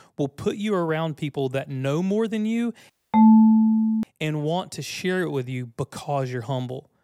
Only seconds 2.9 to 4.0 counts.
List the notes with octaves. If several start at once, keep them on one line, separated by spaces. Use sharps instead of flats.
A3